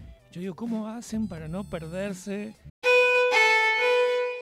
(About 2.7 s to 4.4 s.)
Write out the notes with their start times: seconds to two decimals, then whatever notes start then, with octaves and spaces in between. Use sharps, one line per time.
2.84 B4
3.32 A4
3.79 B4